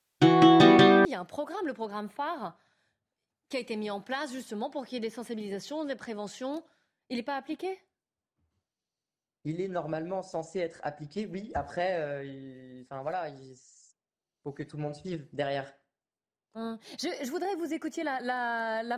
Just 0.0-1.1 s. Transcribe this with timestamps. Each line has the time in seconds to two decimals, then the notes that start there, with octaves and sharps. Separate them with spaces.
0.22 E3 F#4
0.42 E4
0.60 G3 B3 F#4
0.79 G3 G4